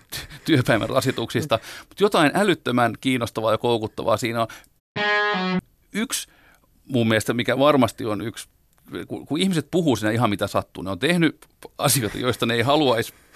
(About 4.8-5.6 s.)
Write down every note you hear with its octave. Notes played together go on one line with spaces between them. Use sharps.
G#3
F#3